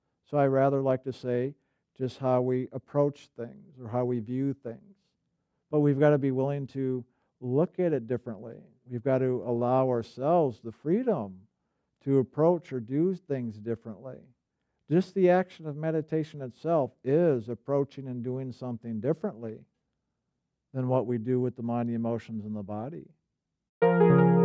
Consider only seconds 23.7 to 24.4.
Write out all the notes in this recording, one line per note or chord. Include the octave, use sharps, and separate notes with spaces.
F3 A#4
G#4
C#3
A#4